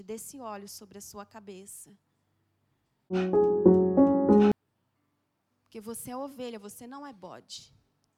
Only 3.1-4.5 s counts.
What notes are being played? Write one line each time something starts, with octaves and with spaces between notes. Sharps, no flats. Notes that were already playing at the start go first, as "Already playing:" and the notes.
Already playing: F#3
G#4
F#3
C#4
G#3